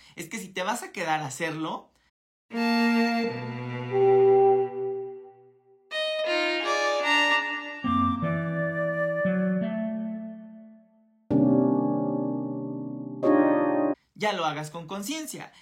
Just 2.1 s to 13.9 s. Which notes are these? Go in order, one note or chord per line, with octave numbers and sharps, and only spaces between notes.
A#3 A5
B2
G4
D#5
D#4 F4
G#4 D5
D4 A#5
F#2 A#3 C4 D6
E3 D5
F#3
A3
C3 D#3 G3 A#3 C#4 D4
D4 D#4 F4 G4 C#5 D#5